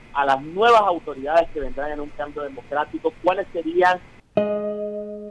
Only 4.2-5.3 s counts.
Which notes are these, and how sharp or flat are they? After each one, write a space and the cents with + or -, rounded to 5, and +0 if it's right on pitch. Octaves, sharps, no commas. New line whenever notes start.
G#3 +15 D#5 +0